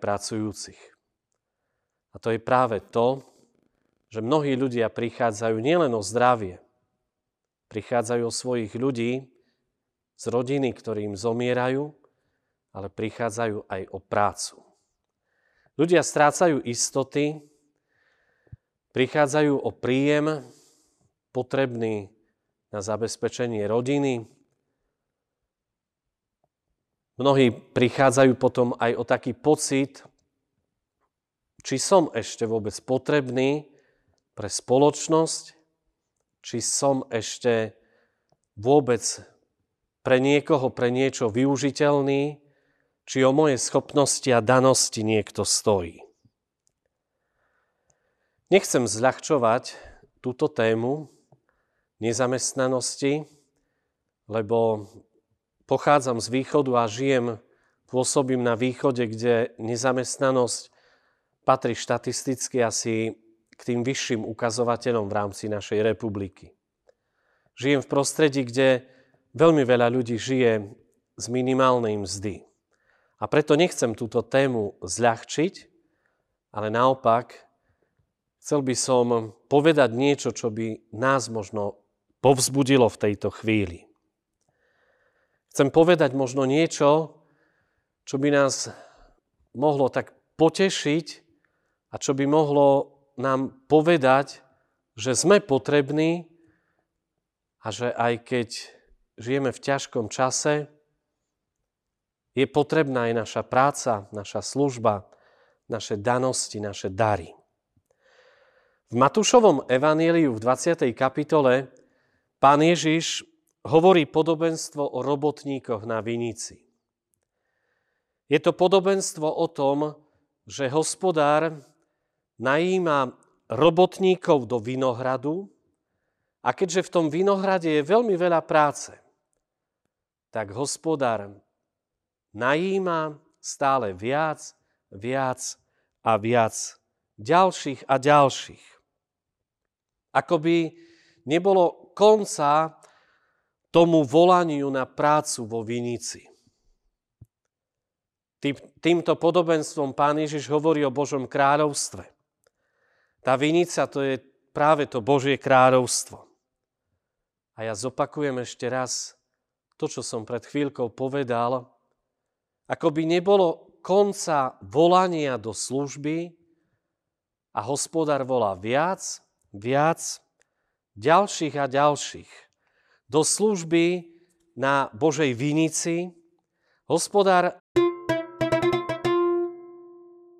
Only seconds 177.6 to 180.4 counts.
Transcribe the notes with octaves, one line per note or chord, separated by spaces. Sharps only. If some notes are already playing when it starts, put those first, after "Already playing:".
F4
E4
E4
E4
F4
F4
E4
F4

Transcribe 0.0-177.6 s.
pracujúcich. A to je práve to, že mnohí ľudia prichádzajú nielen o zdravie, prichádzajú o svojich ľudí z rodiny, ktorým zomierajú, ale prichádzajú aj o prácu. Ľudia strácajú istoty, prichádzajú o príjem potrebný na zabezpečenie rodiny. Mnohí prichádzajú potom aj o taký pocit, či som ešte vôbec potrebný pre spoločnosť, či som ešte vôbec pre niekoho, pre niečo využiteľný, či o moje schopnosti a danosti niekto stojí. Nechcem zľahčovať túto tému nezamestnanosti, lebo pochádzam z východu a žijem, pôsobím na východe, kde nezamestnanosť patrí štatisticky asi k tým vyšším ukazovateľom v rámci našej republiky. Žijem v prostredí, kde veľmi veľa ľudí žije z minimálnej mzdy. A preto nechcem túto tému zľahčiť, ale naopak chcel by som povedať niečo, čo by nás možno povzbudilo v tejto chvíli. Chcem povedať možno niečo, čo by nás mohlo tak potešiť a čo by mohlo nám povedať, že sme potrební a že aj keď žijeme v ťažkom čase, je potrebná aj naša práca, naša služba, naše danosti, naše dary. V Matúšovom evaníliu v 20. kapitole pán Ježiš hovorí podobenstvo o robotníkoch na vinici. Je to podobenstvo o tom, že hospodár najíma robotníkov do vinohradu a keďže v tom vinohrade je veľmi veľa práce, tak hospodár najíma stále viac, viac a viac ďalších a ďalších. Ako by nebolo konca tomu volaniu na prácu vo Vinici. Tým, týmto podobenstvom pán Ježiš hovorí o Božom kráľovstve. Tá vinica to je práve to Božie kráľovstvo. A ja zopakujem ešte raz to, čo som pred chvíľkou povedal. Ako by nebolo konca volania do služby a hospodár volá viac, viac, ďalších a ďalších. Do služby na Božej vinici, Hospodár